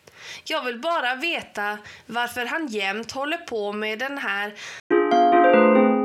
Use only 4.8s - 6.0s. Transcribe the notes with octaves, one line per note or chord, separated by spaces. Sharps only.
D4 F4 G#4
B3 F5
D4 F4 G#4
C5
A3 B4
C4 G#4